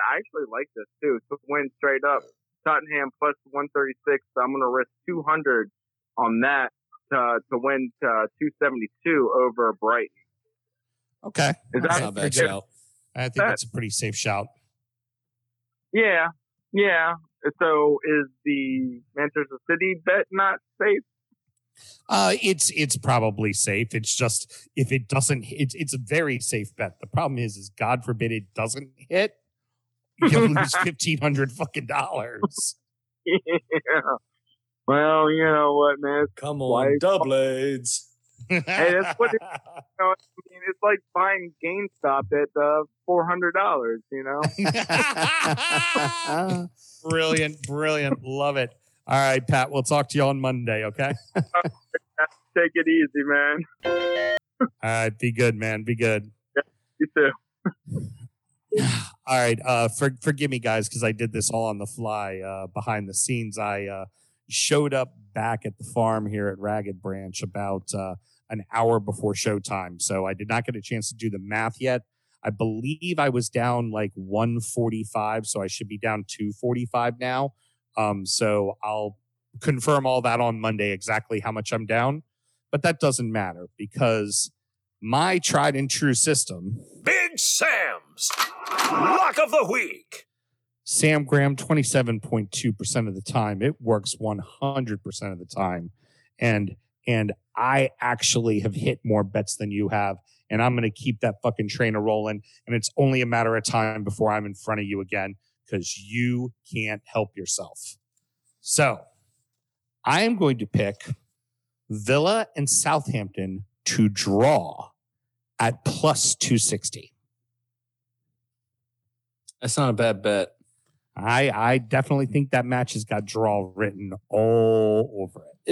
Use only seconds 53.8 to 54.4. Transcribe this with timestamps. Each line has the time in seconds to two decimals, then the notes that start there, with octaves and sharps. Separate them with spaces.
53.85 F4 C5
54.00 C5
54.16 D#5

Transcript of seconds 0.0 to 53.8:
I actually like this too to win straight up. Tottenham plus 136. So I'm going to risk 200 on that to to win uh, 272 over Brighton. Okay, Is That's that not a bad shout. I think That- that's a pretty safe shout. Yeah, yeah. So is the Manchester City bet not safe? Uh, it's it's probably safe. It's just if it doesn't, it's it's a very safe bet. The problem is, is God forbid it doesn't hit, you'll lose fifteen hundred fucking dollars. yeah. Well, you know what, man. Come Why- on, doublades. Hey, that's what it- You know, I mean, it's like buying GameStop at uh, four hundred dollars. You know. brilliant, brilliant, love it. All right, Pat. We'll talk to you on Monday. Okay. Take it easy, man.